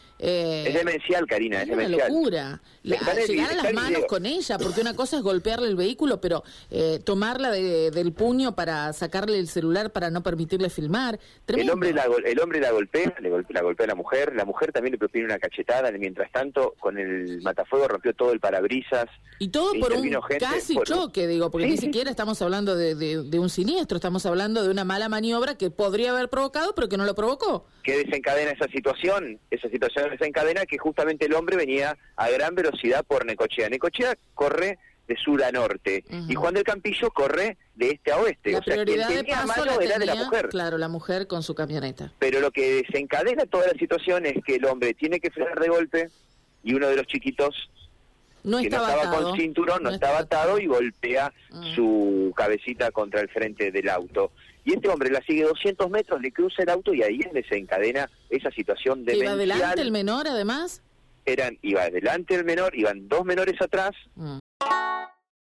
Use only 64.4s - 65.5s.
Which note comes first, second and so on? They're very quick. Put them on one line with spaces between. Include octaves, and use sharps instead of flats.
C#4 A3 F#4